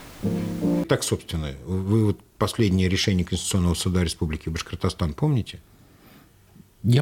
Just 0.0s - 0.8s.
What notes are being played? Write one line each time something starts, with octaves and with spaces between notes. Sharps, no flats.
G#2 F3 A#3
F3 A#3 D4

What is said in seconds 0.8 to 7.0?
и так, собственно, вы вот последнее решение Конституционного суда Республики Башкортостан помните? Я